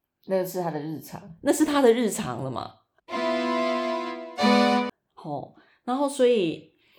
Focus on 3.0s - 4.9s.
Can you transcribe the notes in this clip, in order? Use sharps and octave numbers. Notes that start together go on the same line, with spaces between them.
B3 E4 F4
G#3 B3 B4 D5 F#5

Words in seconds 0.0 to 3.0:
那个是他的日常。那是他的日常了嘛。